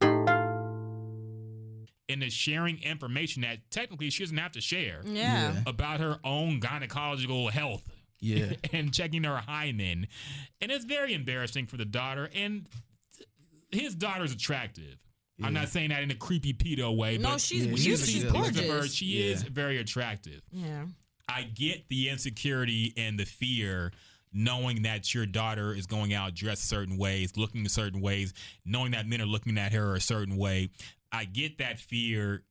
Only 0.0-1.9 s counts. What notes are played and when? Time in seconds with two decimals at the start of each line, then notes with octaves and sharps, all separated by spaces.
0.01 A2 D#4 G4 B5 C6
0.27 F4 F5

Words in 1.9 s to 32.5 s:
into sharing information that technically she doesn't have to share Yeah. Yeah. about her own gynecological health Yeah. and checking her hymen. And it's very embarrassing for the daughter. And his daughter's attractive. I'm not saying that in a creepy pedo way, No, but she's Yeah, when you she's see good pictures of her, gorgeous. she is very attractive. Yeah. I get the insecurity and the fear knowing that your daughter is going out dressed certain ways, looking certain ways, knowing that men are looking at her a certain way. I get that fear.